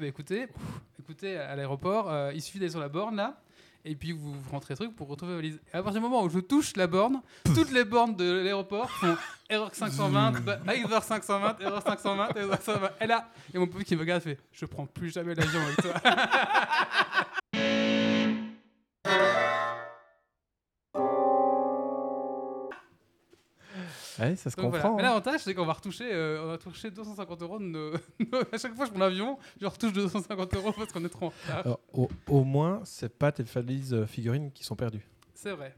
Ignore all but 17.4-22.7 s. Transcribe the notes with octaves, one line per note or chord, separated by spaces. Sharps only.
A3 C#4
F#3 G3 F#4
A#2 D5
E5 F#5
C3 C#4 G#4 D5